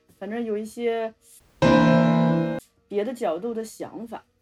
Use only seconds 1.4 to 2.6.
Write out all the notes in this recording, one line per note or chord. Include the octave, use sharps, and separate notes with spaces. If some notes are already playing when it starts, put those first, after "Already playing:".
E3 A#3 D4 C5